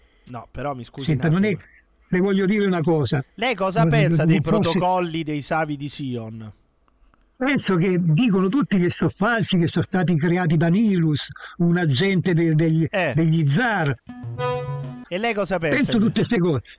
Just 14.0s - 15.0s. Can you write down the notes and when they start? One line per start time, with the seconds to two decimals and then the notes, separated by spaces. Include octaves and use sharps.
14.09 B3
14.23 A#2
14.38 C#3 B3
14.54 C#3
14.68 C#3
14.83 B3